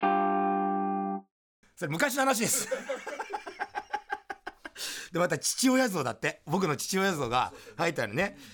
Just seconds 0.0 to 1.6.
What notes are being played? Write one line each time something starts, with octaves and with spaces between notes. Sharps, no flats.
G2 F4 G4